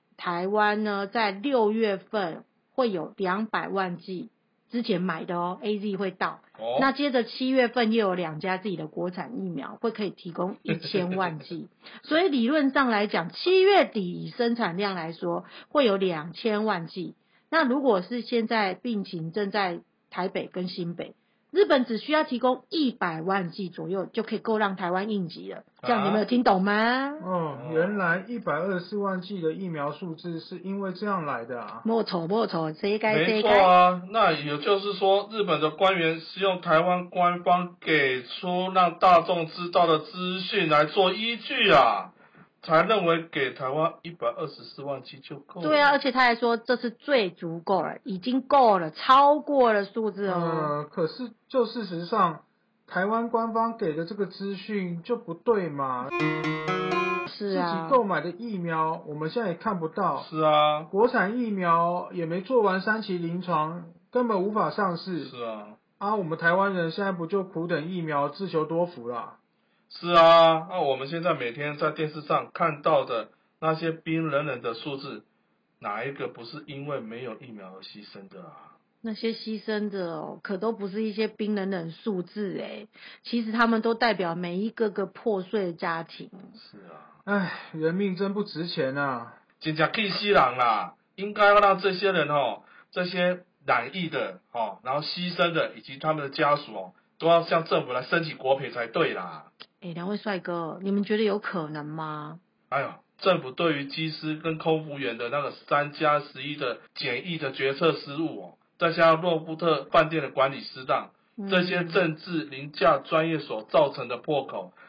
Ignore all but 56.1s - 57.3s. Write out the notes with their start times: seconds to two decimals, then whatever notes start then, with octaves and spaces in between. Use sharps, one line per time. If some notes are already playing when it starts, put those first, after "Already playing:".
Already playing: F4
56.20 D#3
56.44 D#3
56.68 F#3
56.91 F4